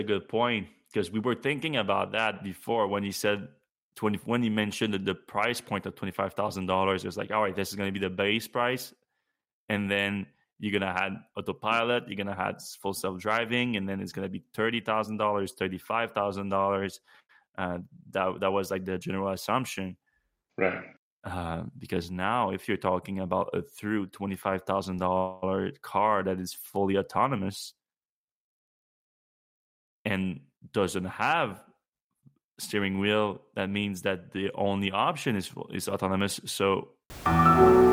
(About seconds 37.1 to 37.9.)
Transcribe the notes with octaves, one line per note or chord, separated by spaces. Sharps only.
E2 D6
D6
E6
B2 F#3 A3
D6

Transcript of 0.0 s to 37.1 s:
good point because we were thinking about that before when he said 20 when he mentioned that the price point of $25,000 it was like all right this is going to be the base price and then you're going to have autopilot you're going to have full self-driving and then it's going to be $30,000 $35,000 uh, that that was like the general assumption. Right. Uh, because now, if you're talking about a through twenty-five thousand dollar car that is fully autonomous and doesn't have steering wheel, that means that the only option is is autonomous. So